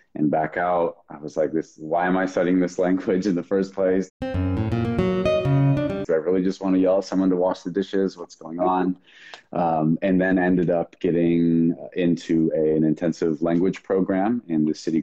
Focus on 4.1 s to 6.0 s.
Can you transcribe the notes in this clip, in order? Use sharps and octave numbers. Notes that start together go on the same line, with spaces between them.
C4
F#2
A2
A#2
A#3
F#3
D#5
C#3
D4
G3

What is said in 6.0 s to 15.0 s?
Do I really just want to yell at someone to wash the dishes? What's going on?" Um, and then ended up getting into a, an intensive language program in the city